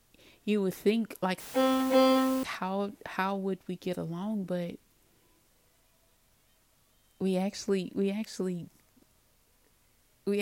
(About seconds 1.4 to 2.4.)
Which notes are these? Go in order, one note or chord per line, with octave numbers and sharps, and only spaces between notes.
C4
C4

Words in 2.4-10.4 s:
how how would we get along but we actually we actually we